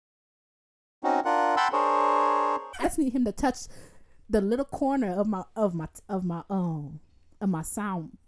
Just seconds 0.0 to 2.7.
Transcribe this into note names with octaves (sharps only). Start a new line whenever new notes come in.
C4 C#4 D#4 F#4
D4 F4 A#4 F#5
F#5 G5 A5 B5 C6 E6
D4 G#4 A#4 C5 C#5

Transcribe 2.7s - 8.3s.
I just need him to touch the little corner of my of my of my um of my sound